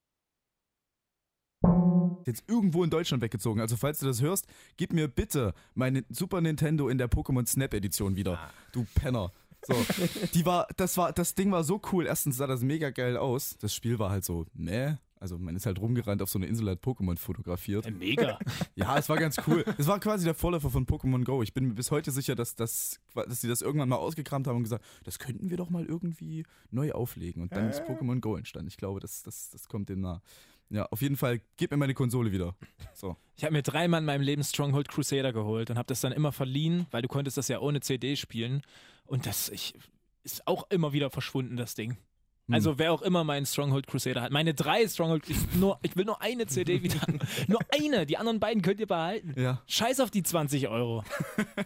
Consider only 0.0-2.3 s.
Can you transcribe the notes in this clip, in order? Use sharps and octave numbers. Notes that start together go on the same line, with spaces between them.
F3 F#3